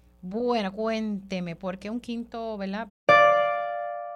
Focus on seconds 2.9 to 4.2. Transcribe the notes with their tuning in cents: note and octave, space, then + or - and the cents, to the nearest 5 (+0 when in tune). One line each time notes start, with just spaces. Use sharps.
D5 +0 F5 +0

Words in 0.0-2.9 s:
Bueno, cuénteme, ¿por qué un quinto ¿verdad?